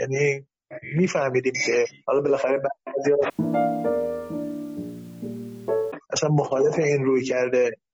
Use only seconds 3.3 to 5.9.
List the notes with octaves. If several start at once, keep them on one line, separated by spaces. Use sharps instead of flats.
E3 A#3 D4
D5 F5
E2 A#4 D5
E3 A#3 D4
A#1
A#2 G3
A4 C#5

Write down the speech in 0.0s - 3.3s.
یعنی میفهمیدیم که حالا بالاخره بعضی